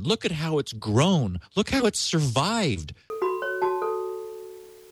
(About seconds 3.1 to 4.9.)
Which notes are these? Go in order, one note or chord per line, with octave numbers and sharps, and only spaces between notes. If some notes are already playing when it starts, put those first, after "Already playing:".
Already playing: A4
F#4 B5
C#5
F#4 A5
A4